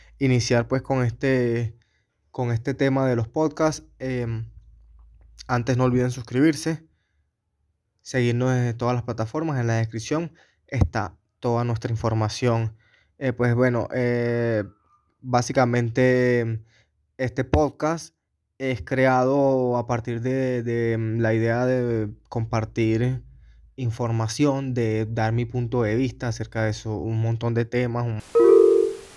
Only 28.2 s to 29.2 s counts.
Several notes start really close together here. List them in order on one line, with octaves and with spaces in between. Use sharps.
A#4 F4 G4 A4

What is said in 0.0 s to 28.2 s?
iniciar pues con este, con este tema de los podcasts. Em, antes no olviden suscribirse, seguirnos en todas las plataformas, en la descripción está toda nuestra información. Eh, pues bueno, eh, básicamente este podcast es creado a partir de, mm, la idea de compartir información, de dar mi punto de vista acerca de eso, un montón de temas, un